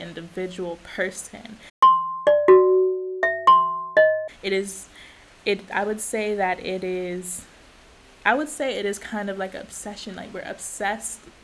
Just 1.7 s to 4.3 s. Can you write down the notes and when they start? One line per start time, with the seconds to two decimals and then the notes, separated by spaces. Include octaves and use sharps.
1.82 C6
2.27 D5
2.48 F#4
3.23 E5
3.47 C6
3.97 D#5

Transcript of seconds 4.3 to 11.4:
It is it I would say that it is I would say it is kind of like obsession. Like we're obsessed.